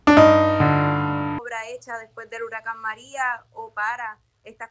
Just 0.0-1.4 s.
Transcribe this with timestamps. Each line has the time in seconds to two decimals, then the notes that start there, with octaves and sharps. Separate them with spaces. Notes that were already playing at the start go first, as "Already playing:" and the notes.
0.07 D4
0.17 G2 D#4
0.60 D3